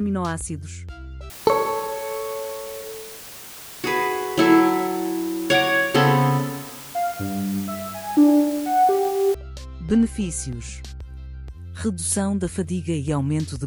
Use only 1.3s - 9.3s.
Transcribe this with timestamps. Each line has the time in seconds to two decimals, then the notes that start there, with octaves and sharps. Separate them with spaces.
1.47 A4 C#5
3.84 F#4 G#4 B4
4.38 F#3 E4 A4
5.50 C#5 F#5 A#5 D6
5.94 C#3 B3 C4 A4
6.95 F5
7.19 G2
7.68 E5
7.94 G#5
8.17 D4
8.66 F#5
8.89 G4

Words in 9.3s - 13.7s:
Benefícios: Redução da fadiga e aumento de